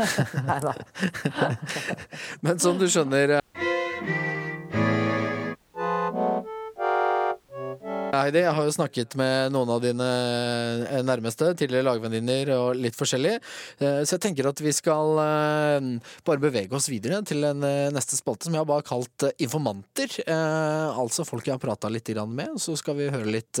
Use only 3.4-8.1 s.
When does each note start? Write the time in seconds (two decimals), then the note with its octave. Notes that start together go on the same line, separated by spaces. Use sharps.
3.59 F4 B4 C5
4.04 D#3 F3 G4
4.71 A2 E3 B3 G#4 C#5 D5
5.77 F3 F4 G#4 B4 A5
6.10 F#3 G#3 A3 B3
6.43 A4
6.79 F#4 G#4 A#4 D5 F5 G5
7.51 C3 C#5
7.83 G3 C#4 A4 E5